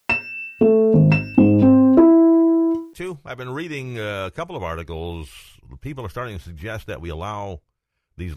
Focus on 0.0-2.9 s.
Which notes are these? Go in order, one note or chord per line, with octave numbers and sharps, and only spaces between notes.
E7
A3
G#1
E7
G#2
C4
E4